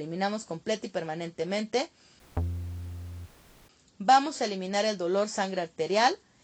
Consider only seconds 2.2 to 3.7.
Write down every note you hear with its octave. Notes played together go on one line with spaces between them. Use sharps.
F2